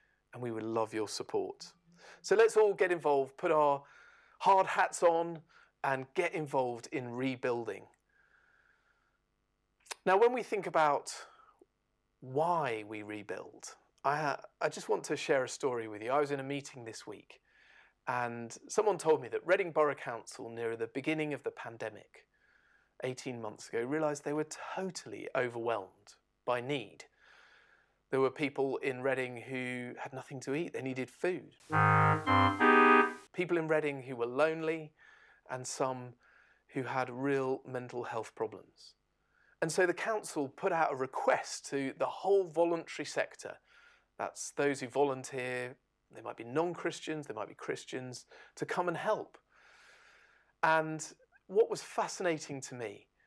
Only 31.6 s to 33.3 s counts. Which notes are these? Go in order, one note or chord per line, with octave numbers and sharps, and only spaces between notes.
G#2 D#3
G2 C4 C6
B3 D#4 G4 G#4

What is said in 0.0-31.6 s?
and we would love your support. So let's all get involved, put our hard hats on, and get involved in rebuilding. Now, when we think about why we rebuild, I, I just want to share a story with you. I was in a meeting this week and someone told me that Reading Borough Council, near the beginning of the pandemic, 18 months ago, realised they were totally overwhelmed by need. There were people in Reading who had nothing to eat, they needed food.